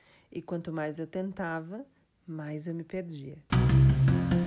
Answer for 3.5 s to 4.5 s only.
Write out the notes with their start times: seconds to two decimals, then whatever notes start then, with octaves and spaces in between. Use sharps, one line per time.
3.52 B1
3.69 C2
3.89 C3
4.08 F2
4.31 F3